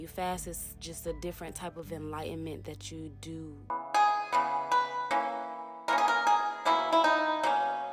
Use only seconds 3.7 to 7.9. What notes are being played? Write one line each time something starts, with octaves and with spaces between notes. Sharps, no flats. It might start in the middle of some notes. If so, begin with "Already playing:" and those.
Already playing: C#3 E3 B3
G#4
C#3 E3 B3
B4
E3 A#3 C#4
E3 A#3 C#4 A#4
G#4
A#4
G#4
B2 F#3 A#3 C#4 E4
E4
D#4
B2 F#3 A#3 C#4 D#4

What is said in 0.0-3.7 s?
you fast, it's just a different type of enlightenment that you do